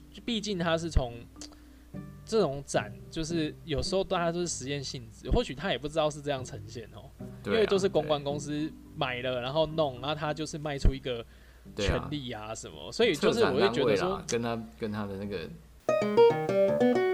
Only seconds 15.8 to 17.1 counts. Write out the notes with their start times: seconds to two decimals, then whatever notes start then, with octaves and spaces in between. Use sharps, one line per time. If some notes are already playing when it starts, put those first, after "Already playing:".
15.89 D#5
16.02 G#3
16.17 A#4
16.30 D#3
16.49 G3
16.68 D2
16.80 B3
16.95 F#4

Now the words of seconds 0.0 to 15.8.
毕竟他是从。这种展就是有时候大家都是实验性质，或许他也不知道是这样呈现哦，因为都是公关公司买了然后弄，然后他就是卖出一个权利啊什么，所以就是我会觉得说，跟他跟他的那个